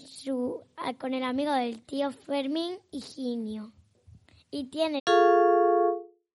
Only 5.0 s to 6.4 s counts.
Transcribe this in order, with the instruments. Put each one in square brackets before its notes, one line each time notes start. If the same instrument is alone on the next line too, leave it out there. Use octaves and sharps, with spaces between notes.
[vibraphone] F4 G#4 A4 F5 C#6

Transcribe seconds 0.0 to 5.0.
su, ah, con el amigo del tío Fermín, Higinio. Y tiene